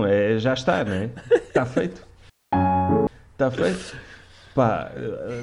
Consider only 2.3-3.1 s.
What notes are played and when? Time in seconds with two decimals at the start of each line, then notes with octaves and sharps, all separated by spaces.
2.52 F#2 G#5
2.89 C#3 E3 A3 C#4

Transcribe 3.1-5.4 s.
Está feito. Pá,